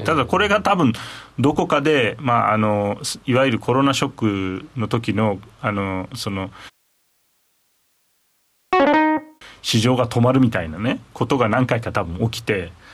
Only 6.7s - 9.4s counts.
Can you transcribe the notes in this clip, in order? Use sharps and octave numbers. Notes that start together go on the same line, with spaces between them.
F#4
C#4
D4
D#4